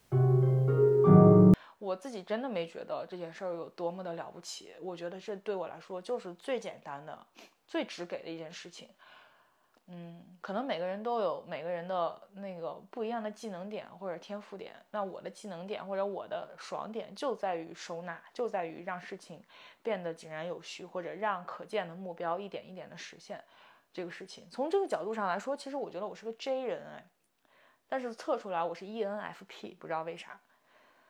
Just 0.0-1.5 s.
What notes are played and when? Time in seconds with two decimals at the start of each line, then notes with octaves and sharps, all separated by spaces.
0.12 C3 F#4
0.42 C5
0.67 C#4 G#4 A#4
1.04 A2 D#3 F#3 C4 D6